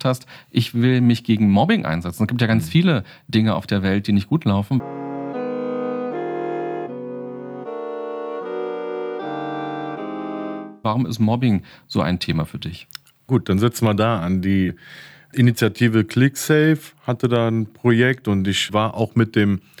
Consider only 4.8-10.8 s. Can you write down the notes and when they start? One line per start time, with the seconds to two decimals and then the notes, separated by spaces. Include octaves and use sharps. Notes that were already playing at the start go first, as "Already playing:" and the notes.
Already playing: C#3 F3 A#3 C#4
5.33 D#3 G#3 B3
6.10 D#3 G3 C4 F4 G#4
6.87 C#3 F#3 B3
7.64 A3 D4 F#4 A#4
8.41 F#3 B3 D4 F#4 A#4
9.18 D3 G3 A#3 D#4 G4
9.96 E3 G#3 C4 D#4 G4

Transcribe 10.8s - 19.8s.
Warum ist Mobbing so ein Thema für dich? Gut, dann setzen wir da an. Die Initiative ClickSafe hatte da ein Projekt und ich war auch mit dem